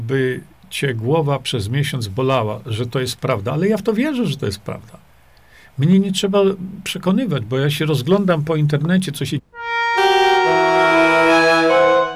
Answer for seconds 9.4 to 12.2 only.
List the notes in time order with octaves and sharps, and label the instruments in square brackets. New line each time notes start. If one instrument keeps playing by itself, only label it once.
[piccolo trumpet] A#4
[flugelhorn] F#4 [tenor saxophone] G4
[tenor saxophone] E3
[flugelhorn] E4
[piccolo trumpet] G#5
[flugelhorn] C5 [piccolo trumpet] F#5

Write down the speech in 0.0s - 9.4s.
by cię głowa przez miesiąc bolała, że to jest prawda. Ale ja w to wierzę, że to jest prawda. Mnie nie trzeba przekonywać, bo ja się rozglądam po internecie, co się